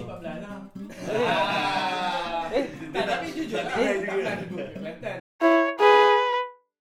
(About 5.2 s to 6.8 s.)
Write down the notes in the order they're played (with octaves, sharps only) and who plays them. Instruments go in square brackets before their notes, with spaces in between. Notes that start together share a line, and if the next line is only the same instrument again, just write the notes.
[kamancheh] E4 [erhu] C#5
[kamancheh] G#4 [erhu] B4